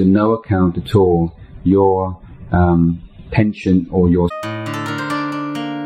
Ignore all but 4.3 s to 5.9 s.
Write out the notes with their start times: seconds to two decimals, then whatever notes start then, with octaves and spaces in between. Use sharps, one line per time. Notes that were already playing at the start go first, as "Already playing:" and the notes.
Already playing: D#5
4.43 A2
4.66 D3
4.74 A4
4.86 D3 A#4
4.98 C5
5.10 D4 D5
5.32 D4
5.55 A#3